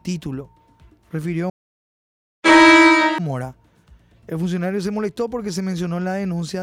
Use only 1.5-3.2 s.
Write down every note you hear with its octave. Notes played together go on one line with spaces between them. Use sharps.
D#4 E4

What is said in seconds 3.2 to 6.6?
Mora. El funcionario se molestó porque se mencionó en la denuncia